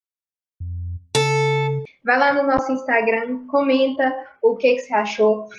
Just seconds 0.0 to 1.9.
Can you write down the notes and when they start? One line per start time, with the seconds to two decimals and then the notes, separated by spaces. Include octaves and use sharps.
0.60 F2
1.15 C#3 A4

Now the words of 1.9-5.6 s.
Vai lá no nosso Instagram, comenta o que, que você achou.